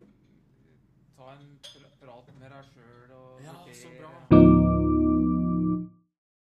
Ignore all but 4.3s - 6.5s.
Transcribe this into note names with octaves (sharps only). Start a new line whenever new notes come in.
D2 A2 F3 B3 D#4 D6